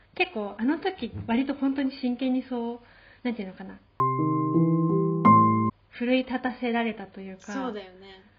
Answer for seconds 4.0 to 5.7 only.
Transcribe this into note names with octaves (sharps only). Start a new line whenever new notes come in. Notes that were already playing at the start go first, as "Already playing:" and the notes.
Already playing: C3 C6
D#3
E3
G3
A2 C6